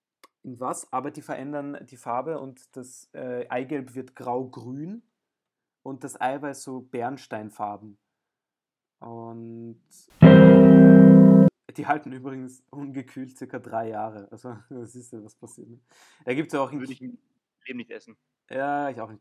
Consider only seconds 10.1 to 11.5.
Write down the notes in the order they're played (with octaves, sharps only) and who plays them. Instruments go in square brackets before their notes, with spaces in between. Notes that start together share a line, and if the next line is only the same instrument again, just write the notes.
[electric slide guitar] E3 G3 C4 A#4 C5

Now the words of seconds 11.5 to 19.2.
die halten übrigens ungekühlt circa drei Jahre. Also, das ist ja was passiert. Ne? Da gibt es ja auch in Würde ich im Leben nicht essen. ja, ich auch nicht.